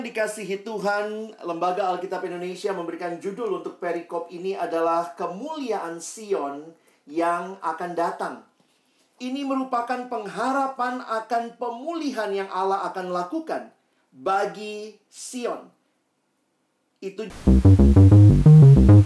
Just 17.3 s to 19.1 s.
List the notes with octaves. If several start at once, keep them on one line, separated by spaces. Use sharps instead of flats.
C2
G2
C#2
G2
G#2
G1
D#3
C#3
C2
G#2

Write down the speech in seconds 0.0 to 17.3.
dikasihi Tuhan, Lembaga Alkitab Indonesia memberikan judul untuk perikop ini adalah Kemuliaan Sion yang akan datang. Ini merupakan pengharapan akan pemulihan yang Allah akan lakukan bagi Sion. Itu